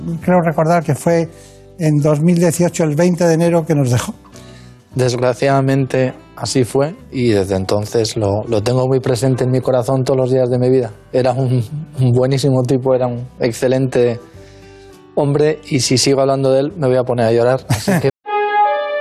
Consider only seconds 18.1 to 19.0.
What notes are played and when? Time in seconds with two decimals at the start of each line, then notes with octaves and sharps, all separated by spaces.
18.28 G#4
18.65 D5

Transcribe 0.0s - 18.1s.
creo recordar que fue en 2018, el 20 de enero, que nos dejó. Desgraciadamente así fue y desde entonces lo, lo tengo muy presente en mi corazón todos los días de mi vida. Era un, un buenísimo tipo, era un excelente Hombre, y si sigo hablando de él, me voy a poner a llorar, así que